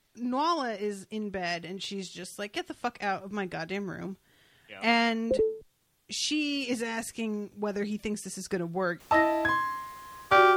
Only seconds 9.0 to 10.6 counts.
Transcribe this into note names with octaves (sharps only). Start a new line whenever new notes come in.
E4 D#5 A5 E6 A#6
C6 G#6
F#4 G4 D5 F6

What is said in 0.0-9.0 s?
Nala is in bed and she's just like, get the fuck out of my goddamn room. And she is asking whether he thinks this is going to work.